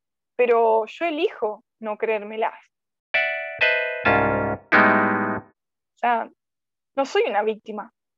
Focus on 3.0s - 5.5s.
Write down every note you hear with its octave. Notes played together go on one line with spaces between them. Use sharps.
D5 E5 F#5
B4 C5 D#5 E5 A5
C2 G#2 C#4 F4 A5
A2 G3 G#3 B3 D#4 E4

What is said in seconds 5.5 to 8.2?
O sea, no soy una víctima